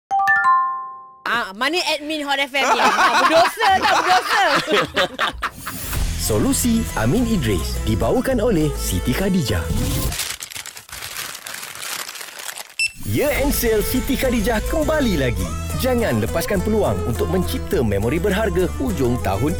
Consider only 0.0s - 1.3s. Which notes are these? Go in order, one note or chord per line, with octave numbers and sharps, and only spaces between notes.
G5
D6
A6
F6
C6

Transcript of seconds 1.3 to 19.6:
ha, Mana admin Hot FM ni ha, Berdosa tak berdosa Solusi Amin Idris dibawakan oleh Siti Khadijah. Year End Sale Siti Khadijah kembali lagi. Jangan lepaskan peluang untuk mencipta memori berharga hujung tahun